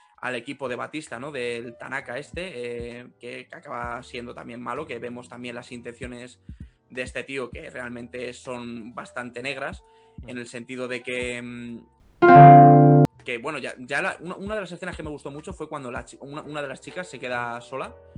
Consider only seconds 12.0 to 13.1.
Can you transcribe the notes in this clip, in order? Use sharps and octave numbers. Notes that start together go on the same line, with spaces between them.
F4
C4
D3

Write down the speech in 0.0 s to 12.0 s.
al equipo de Batista, ¿no? Del Tanaka este, eh, que, que acaba siendo también malo, que vemos también las intenciones de este tío que realmente son bastante negras, en el sentido de que,